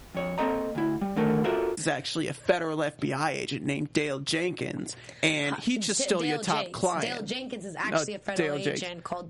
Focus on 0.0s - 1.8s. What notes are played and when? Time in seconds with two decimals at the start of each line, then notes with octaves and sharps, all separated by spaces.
0.15 F2 C#5
0.38 A#3 C4 A4 D#5 A#5
0.75 D2 E4
1.01 G3
1.16 D3 D#3 A3 A#4
1.44 F4 F#4 A4 A#4 C5 E5